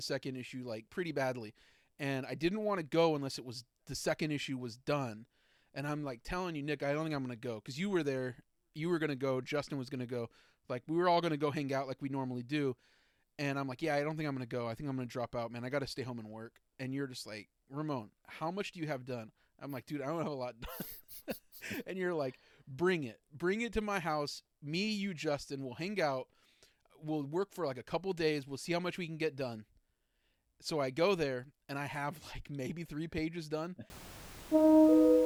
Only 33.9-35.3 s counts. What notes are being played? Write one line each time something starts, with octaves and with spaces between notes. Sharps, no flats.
D#4
B4